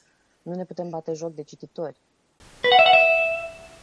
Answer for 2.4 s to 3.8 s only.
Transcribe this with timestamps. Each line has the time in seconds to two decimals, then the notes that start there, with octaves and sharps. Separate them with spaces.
2.64 B4
2.72 F#5
2.79 E5
2.86 F#5
2.93 E5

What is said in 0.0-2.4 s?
Nu ne putem bate joc de cititori.